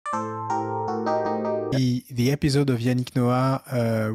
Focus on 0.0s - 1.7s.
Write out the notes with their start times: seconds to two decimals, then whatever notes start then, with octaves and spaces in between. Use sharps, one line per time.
0.06 D5
0.13 A2 A4 C5
0.50 A2 G4 A#4
0.88 A2 F#4 A4
1.06 D#4 G4
1.25 A2 D#4 G4
1.44 D#4 G4